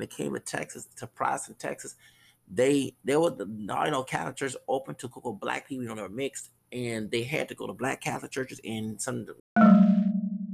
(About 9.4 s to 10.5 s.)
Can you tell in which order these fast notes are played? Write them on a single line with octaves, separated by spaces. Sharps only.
A3 G3 F#3